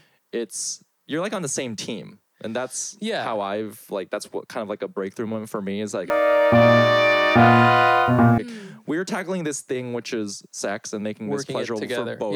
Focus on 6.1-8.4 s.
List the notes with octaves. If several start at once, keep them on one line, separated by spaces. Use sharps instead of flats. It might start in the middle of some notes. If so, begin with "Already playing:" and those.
Already playing: D#4 A#4 D5 F5
A#2 G#3 D#4 F#4 D5
A#2 F4 B4 D#5 F#5
B2
A#2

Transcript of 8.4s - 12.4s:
Mm. we're tackling this thing which is sex and making this Working it pleasurable for both